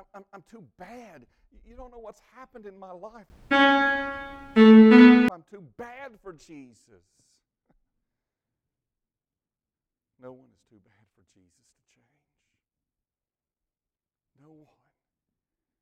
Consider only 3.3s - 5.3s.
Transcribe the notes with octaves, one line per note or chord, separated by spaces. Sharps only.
C#4
A3
B3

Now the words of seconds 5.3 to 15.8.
I'm too bad for Jesus. no one is too bad for Jesus to change. No one.